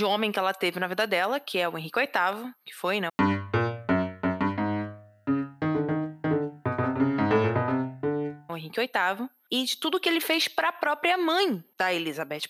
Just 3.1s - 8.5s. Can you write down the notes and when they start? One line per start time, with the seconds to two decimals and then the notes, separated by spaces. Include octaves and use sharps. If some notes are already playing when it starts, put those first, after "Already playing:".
3.19 G2
3.54 A#2
3.89 F#2
4.23 F#2
4.41 G2
4.58 G#2
5.27 C#3
5.62 D#3
5.75 D3
5.89 D#3
6.24 D#3
6.31 D3
6.66 B2
6.78 B2
6.83 C3
6.96 C3
7.00 C#3
7.18 G#2
7.31 A2
7.44 A#2
7.56 B2
7.68 C3
8.03 D3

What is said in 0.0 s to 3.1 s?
homem que ela teve na vida dela, que é o Henrique VIII, que foi, né,